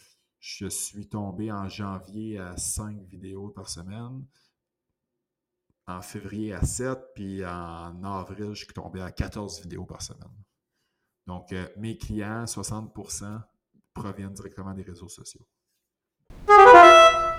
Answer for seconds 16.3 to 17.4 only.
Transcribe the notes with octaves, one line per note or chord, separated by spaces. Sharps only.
G#4
G4
B4
F4
E5